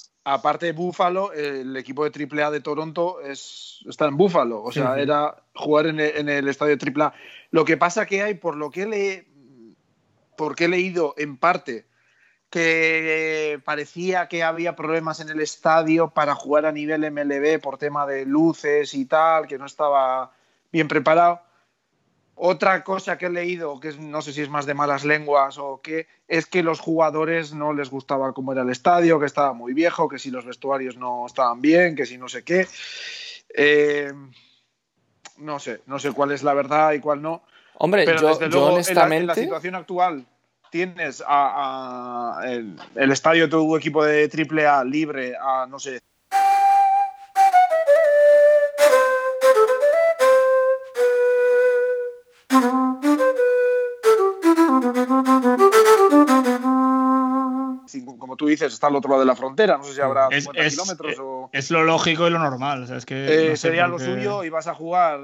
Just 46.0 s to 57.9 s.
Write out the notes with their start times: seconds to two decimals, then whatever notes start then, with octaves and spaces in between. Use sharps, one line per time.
46.33 G5
47.36 G5
47.53 F#5
47.70 E5
47.87 D5
47.96 E5
48.05 D5
48.79 D5
48.91 C5
49.42 C5
49.55 A4
49.68 C5
49.81 D5
49.93 E5
50.19 C5
50.97 B4
52.51 C4
52.61 B3
52.70 C4
53.02 D4
53.18 C5
53.37 B4
54.04 A4
54.18 G4
54.43 E4
54.56 E4
54.69 C4
54.82 B3
54.94 B3
55.08 C4
55.25 C4
55.42 B3
55.58 G4
55.72 A4
55.85 A4
55.98 G4
56.10 D4
56.27 C4
56.44 B3
56.62 C4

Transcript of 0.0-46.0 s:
aparte de Buffalo, el equipo de AAA de Toronto es, está en Buffalo. O sea, Ujú. era jugar en el, en el estadio AAA. Lo que pasa que hay, por lo que le, porque he leído en parte, que parecía que había problemas en el estadio para jugar a nivel MLB por tema de luces y tal, que no estaba bien preparado. Otra cosa que he leído, que no sé si es más de malas lenguas o qué, es que los jugadores no les gustaba cómo era el estadio, que estaba muy viejo, que si los vestuarios no estaban bien, que si no sé qué. Eh, no sé, no sé cuál es la verdad y cuál no. Hombre, Pero yo, desde yo luego, en la- honestamente. en la, situación actual, tienes a, a- el, el estadio de tu equipo de AAA libre a, no sé,